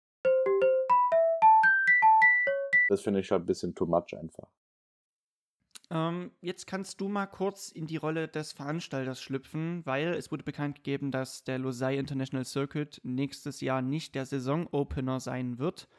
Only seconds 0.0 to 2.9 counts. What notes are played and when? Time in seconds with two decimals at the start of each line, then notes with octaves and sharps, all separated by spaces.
0.25 C5
0.46 G4
0.62 C5
0.90 B5
1.12 E5
1.42 A5
1.63 G6
1.87 B6
2.02 A5
2.22 B6
2.47 C#5
2.73 B6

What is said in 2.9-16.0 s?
Das finde ich halt ein bisschen too much einfach. Ähm, jetzt kannst du mal kurz in die Rolle des Veranstalters schlüpfen, weil es wurde bekannt gegeben, dass der Losai International Circuit nächstes Jahr nicht der Saisonopener sein wird,